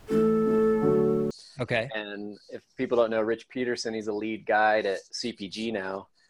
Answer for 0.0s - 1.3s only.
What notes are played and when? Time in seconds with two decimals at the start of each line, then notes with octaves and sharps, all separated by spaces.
0.09 A2 E3 A3 A4
0.46 A2 E3 A3
0.81 D3 F#3 A3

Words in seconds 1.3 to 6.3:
Okay. And if people don't know Rich Peterson, he's a lead guide at CPG now